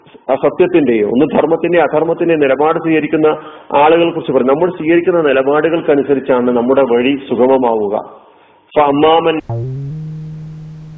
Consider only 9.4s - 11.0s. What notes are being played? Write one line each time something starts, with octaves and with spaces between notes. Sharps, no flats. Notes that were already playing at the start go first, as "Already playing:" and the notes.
A#2
C3
C#3
D#3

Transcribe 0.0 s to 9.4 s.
അസത്യത്തിന്റെയും ഒന്ന് ധർമ്മത്തിന്റെയും അധർമ്മത്തിന്റെയും നിലപാട് സ്വീകരിക്കുന്ന ആളുകളെ കുറിച്ച് പറയും നമ്മൾ സ്വീകരിക്കുന്ന നിലപാടുകൾക്കനുസരിച്ചാണ് നമ്മുടെ വഴി സുഗമമാവുക فأمامن